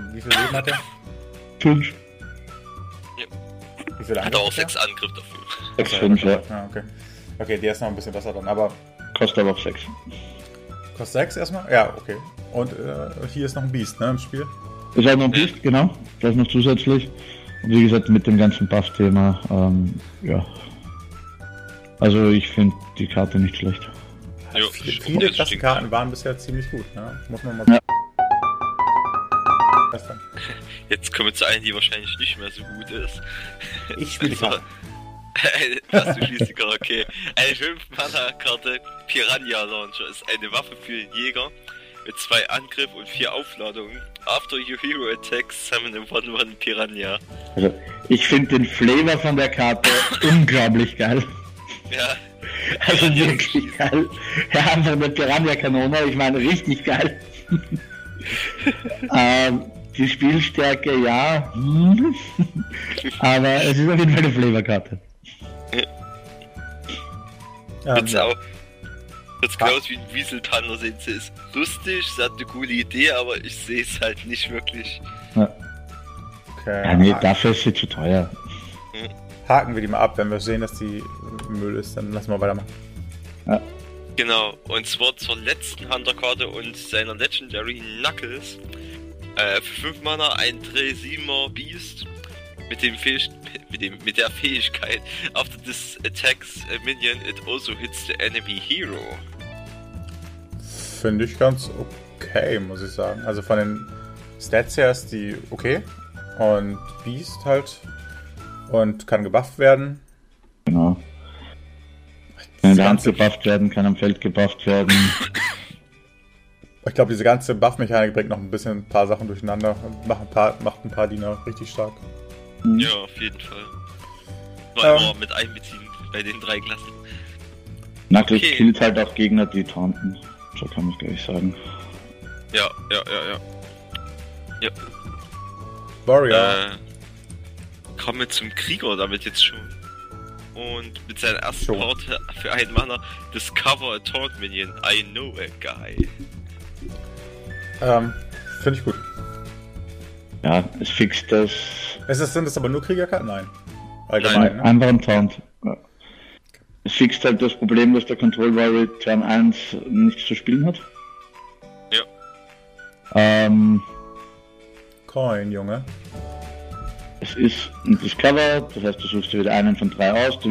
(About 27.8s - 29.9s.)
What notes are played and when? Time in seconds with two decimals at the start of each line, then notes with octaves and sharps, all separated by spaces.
27.89 A#5
28.19 F#5
28.31 G#5
28.43 D6
28.61 D6
28.79 B5
28.87 A#5
28.96 B5
29.05 D6
29.14 D#6
29.32 D#6
29.46 D#6
29.50 D6
29.60 A#5
29.69 B5
29.73 D#6
29.77 D6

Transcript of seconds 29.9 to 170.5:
festhalten. Jetzt kommen wir zu einer, die wahrscheinlich nicht mehr so gut ist. Ich spiele die Also, Karte. Was du Karte, okay. Eine 5-Mana-Karte Piranha Launcher ist eine Waffe für den Jäger mit zwei Angriff und vier Aufladungen. After your hero attacks, summon a 1-1 Piranha. Also ich finde den Flavor von der Karte unglaublich geil. Ja, Also wirklich geil. Ja, einfach eine Piranha-Kanone, ich meine richtig geil. ähm, die Spielstärke, ja. hm. Aber es ist auf jeden Fall eine Flavorkarte. Ja, wird's auch. Wird's Klaus wie ein Wieselpanner sehen. Sie ist lustig, sie hat eine coole Idee, aber ich sehe es halt nicht wirklich. okay. Ja, nee, dafür ist sie zu teuer. Haken wir die mal ab. Wenn wir sehen, dass die Müll ist, dann lassen wir weitermachen. Genau, und zwar zur letzten Hunter-Karte und seiner Legendary Knuckles. Äh, für 5 Mana ein 3-7er Beast mit, dem Fähig mit, dem, mit der Fähigkeit After this attacks a minion, it also hits the enemy hero. Finde ich ganz okay, muss ich sagen. Also von den Stats her ist die okay. Und Beast halt. Und kann gebufft werden. Genau. Kann in der Hand gebufft werden, kann am Feld gebufft werden. ich glaube, diese ganze Buff-Mechanik bringt noch ein bisschen ein paar Sachen durcheinander und macht ein paar, macht ein paar Diener richtig stark. Ja, auf jeden Fall. War Ähm. immer mit einbeziehen bei den drei Klassen. Knuckles Okay. killt halt auch Gegner, die taunten. So kann man es gleich sagen. Ja, ja, ja, ja. Warrior. Äh, kommen wir zum Krieger damit jetzt schon. Und mit seiner ersten Schon. Karte für einen Mana Discover a Taunt Minion. I know a guy. Ähm, Finde ich gut. Ja, es fixt das. Ist das, sind das aber nur Kriegerkarten? Nein. Allgemein, ne? Einfach ein Taunt. Ja. Es fixt halt das Problem, dass der Control Warrior Turn 1 nichts zu spielen hat. Ja. Ähm, Coin, Junge. Es ist ein Discover, das heißt, du suchst dir wieder einen von drei aus, du